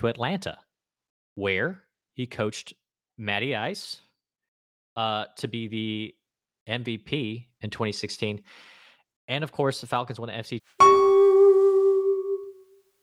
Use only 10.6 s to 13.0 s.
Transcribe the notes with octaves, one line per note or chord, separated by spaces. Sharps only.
G4 C#6